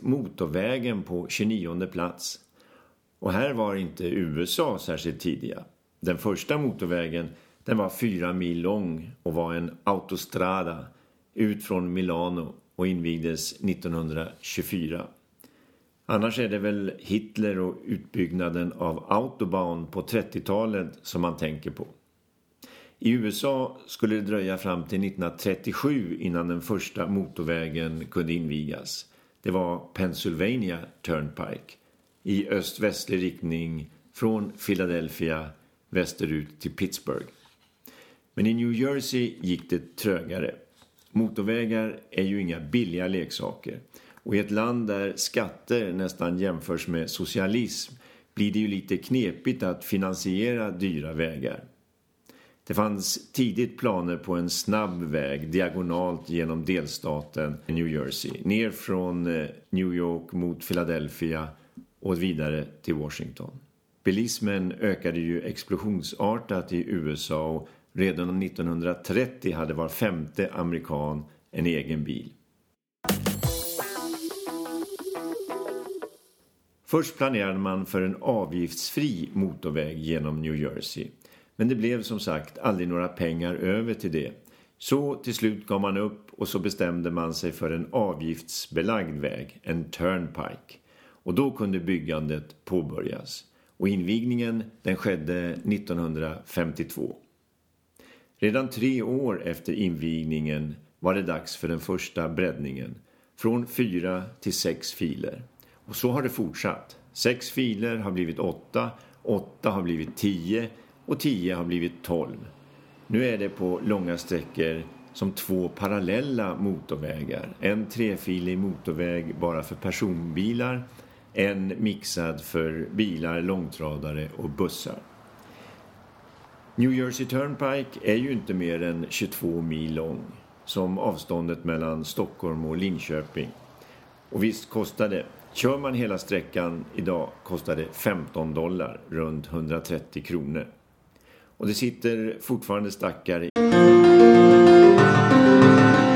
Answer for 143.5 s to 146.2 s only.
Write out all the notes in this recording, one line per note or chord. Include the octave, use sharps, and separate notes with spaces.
A#3
F3
F3
F4
A#3
F3
F3
F4
G3
D3
D3
C4
G3
D3
D3
C4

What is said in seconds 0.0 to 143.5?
motorvägen på 29 plats. Och här var inte USA särskilt tidiga. Den första motorvägen den var fyra mil lång och var en autostrada ut från Milano och invigdes 1924. Annars är det väl Hitler och utbyggnaden av Autobahn på 30-talet som man tänker på. I USA skulle det dröja fram till 1937 innan den första motorvägen kunde invigas. Det var Pennsylvania Turnpike i öst-västlig riktning från Philadelphia västerut till Pittsburgh. Men i New Jersey gick det trögare. Motorvägar är ju inga billiga leksaker. Och i ett land där skatter nästan jämförs med socialism blir det ju lite knepigt att finansiera dyra vägar. Det fanns tidigt planer på en snabb väg diagonalt genom delstaten New Jersey. Ner från eh, New York mot Philadelphia och vidare till Washington. Bilismen ökade ju explosionsartat i USA och redan 1930 hade var femte amerikan en egen bil. Först planerade man för en avgiftsfri motorväg genom New Jersey. Men det blev som sagt aldrig några pengar över till det. Så till slut gav man upp och så bestämde man sig för en avgiftsbelagd väg, en turnpike. Och då kunde byggandet påbörjas. Och invigningen den skedde 1952. Redan tre år efter invigningen var det dags för den första breddningen. Från fyra till sex filer. Och så har det fortsatt. Sex filer har blivit åtta, åtta har blivit tio och 10 har blivit 12. Nu är det på långa sträckor som två parallella motorvägar. En trefilig motorväg bara för personbilar, en mixad för bilar, långtradare och bussar. New Jersey Turnpike är ju inte mer än 22 mil lång som avståndet mellan Stockholm och Linköping. Och visst kostar det. Kör man hela sträckan idag kostar det 15 dollar, runt 130 kronor. Och det sitter fortfarande stackare